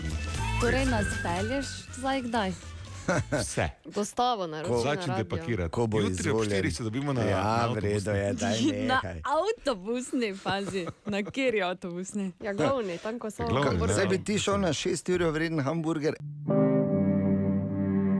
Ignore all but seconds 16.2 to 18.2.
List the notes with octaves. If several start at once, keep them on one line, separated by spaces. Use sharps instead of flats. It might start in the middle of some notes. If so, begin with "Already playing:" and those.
Already playing: D3
C3 D#3 G#3 C4 G4 D5
G2
G2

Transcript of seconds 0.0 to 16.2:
vedno. Torej nas pelješ zdaj kdaj? Vse. Dostavo naroči. Začnite pakirati. Ko bo Jutri ob izvoljen. 4 se dobimo na Ja, na redu je, daj Na avtobusni fazi, na kjer je avtobusni. Ja, glavni, tam ko so Kako Zdaj bi ti šel na 6 ur vreden hamburger,